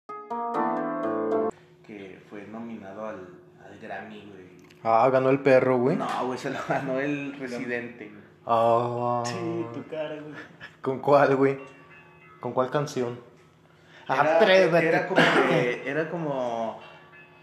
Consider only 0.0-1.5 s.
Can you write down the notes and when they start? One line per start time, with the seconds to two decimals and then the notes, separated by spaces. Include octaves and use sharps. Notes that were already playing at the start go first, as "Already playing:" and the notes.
0.09 G#4
0.30 A#3
0.54 E3 A3 B3 D4
0.77 C5
1.03 A2
1.31 G2 A3 F4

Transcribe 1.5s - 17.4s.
que fue nominado al, al Grammy, güey. Ah, ganó el perro, güey. No, güey, se lo ganó el residente, güey. Ah, Sí, tu cara, güey. ¿Con cuál, güey? ¿Con cuál canción? Era, Atrévete. era como que, era como